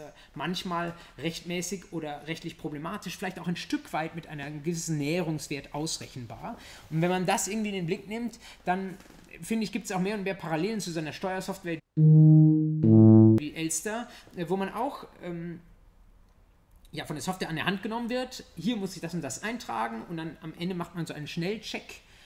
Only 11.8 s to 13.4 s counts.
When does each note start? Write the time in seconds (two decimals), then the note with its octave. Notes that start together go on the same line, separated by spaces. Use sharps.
11.97 D#3
12.83 A2